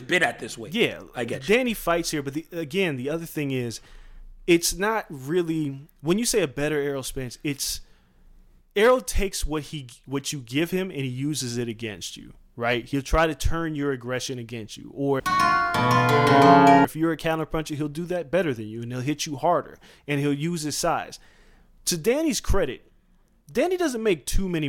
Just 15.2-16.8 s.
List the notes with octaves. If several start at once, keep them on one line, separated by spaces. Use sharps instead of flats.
F#4
F4
B2
F4
D3
C#3
F3
A#4